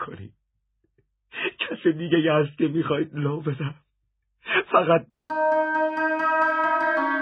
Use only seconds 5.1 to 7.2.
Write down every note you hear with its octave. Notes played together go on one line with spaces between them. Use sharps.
D#4
D#4
D#4
D#4
D#4
D#4
E4
D#4
C#4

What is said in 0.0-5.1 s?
کنید. کس دیگه هست که می‌خواید لو بدم. فقط